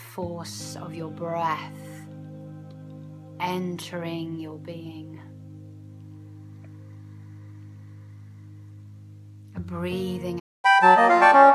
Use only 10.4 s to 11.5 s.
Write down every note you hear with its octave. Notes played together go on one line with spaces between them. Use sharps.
G5 B5
F#3 A5
A#3 D#5
F4 F5
D5 G5 A5 C#6
C#4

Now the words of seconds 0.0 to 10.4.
force of your breath entering your being. Breathing